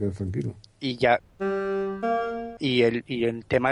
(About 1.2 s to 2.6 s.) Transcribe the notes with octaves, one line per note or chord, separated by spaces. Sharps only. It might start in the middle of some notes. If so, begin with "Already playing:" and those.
G3
A#3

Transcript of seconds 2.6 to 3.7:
y, el, y el tema